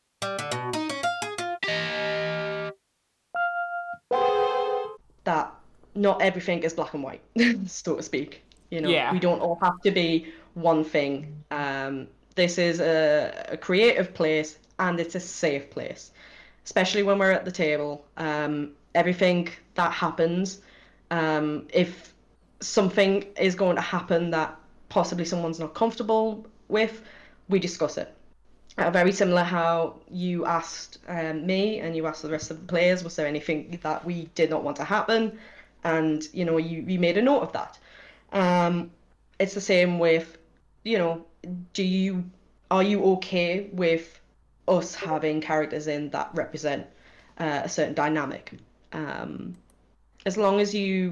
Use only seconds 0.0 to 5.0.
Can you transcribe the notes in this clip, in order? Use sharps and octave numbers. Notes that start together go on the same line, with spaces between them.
G3
D3
B2
D#4
C#4
F5
G#4
F4
G4 D#5
F5 F6
G#4 A4 B4 C5 F#5 G5